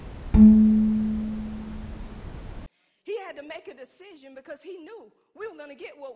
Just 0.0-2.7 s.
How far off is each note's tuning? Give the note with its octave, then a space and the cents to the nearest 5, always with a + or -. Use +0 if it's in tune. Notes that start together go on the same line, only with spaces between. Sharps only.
A3 -30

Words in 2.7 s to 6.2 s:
He had to make a decision because he knew we were going to get what